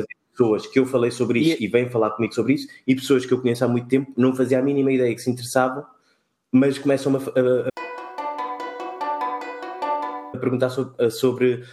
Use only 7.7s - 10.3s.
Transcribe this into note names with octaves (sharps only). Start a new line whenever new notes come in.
B4
F#4
D4
B3
B4
F#4
D4
B3
B4
F#4
D4
B3